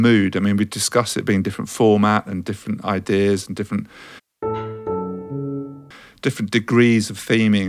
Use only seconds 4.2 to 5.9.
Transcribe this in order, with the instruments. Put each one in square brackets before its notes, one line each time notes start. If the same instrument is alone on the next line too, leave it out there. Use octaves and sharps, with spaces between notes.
[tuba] A2 [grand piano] A4
[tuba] F#2 [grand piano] A4
[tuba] C#3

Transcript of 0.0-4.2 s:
mood. I mean, we discuss it being different format and different ideas and different